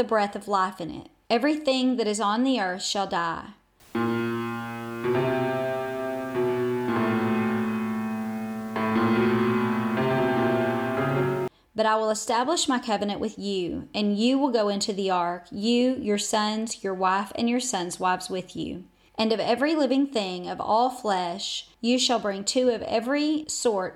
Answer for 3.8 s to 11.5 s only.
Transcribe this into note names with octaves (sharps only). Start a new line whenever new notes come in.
A#2
B2
C3
B2
A#2
A2
A2
A#2
B2
C3
C3
B2
A#2
C#3
F#3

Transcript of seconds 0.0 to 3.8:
the breath of life in it. Everything that is on the earth shall die.